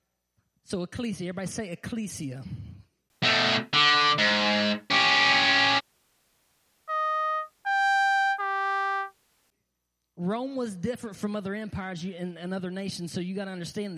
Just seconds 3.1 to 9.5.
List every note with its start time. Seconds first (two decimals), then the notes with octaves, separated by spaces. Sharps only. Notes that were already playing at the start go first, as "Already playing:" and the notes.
3.23 B2 A3
3.73 D3
4.18 G#2
4.90 C#4 G4
6.89 D#5
7.67 G5
8.39 G4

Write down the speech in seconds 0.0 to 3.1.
So ecclesia. Everybody say ecclesia.